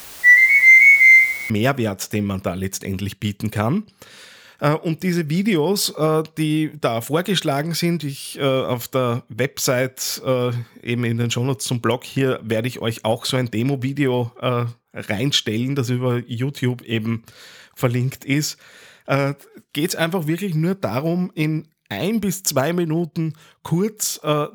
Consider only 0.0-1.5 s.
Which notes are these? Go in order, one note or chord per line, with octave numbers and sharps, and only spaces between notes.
B6
C7
C#7
C7
C#7
C7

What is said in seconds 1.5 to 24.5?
Mehrwert, den man da letztendlich bieten kann. Äh, und diese Videos, äh, die da vorgeschlagen sind, ich auf der Website, eben in den Shownotes zum Blog hier, werde ich euch auch so ein Demo-Video reinstellen, das über YouTube eben verlinkt ist. Geht es einfach wirklich nur darum, in ein bis zwei Minuten kurz äh,